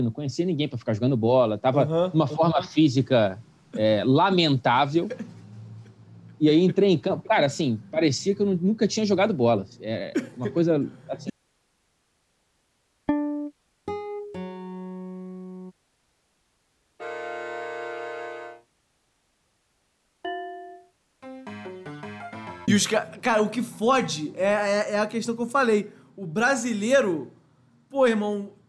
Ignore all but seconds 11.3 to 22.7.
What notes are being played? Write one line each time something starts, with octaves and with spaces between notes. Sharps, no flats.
D4
G#4
F#3
A#2 A#3 D#4 F4 A4
E4 F#4 F5 A6 F#7
C4
G#2
F#3
D3
G#2
F5
A2
F2